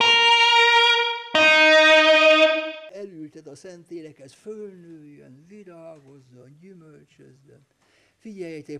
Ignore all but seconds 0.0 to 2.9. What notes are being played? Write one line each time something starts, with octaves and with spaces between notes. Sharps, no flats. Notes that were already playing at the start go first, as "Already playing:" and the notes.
A#4
D#4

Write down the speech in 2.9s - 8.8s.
elültet a szent ez fölnőjön, virágozzon, gyümölcsözzön. Figyeljetek,